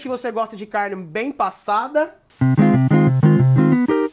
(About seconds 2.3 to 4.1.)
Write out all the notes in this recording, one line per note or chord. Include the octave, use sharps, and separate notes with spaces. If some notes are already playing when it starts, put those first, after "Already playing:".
C3
D#3 G#3 C4 F4
C3
D#3 G#3 C4 F4
C3
D#3 G#3 C4 F4
C3
D#3 G#3 C4 F4
B3
D#4 G4 A#4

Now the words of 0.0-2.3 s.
que você gosta de carne bem passada.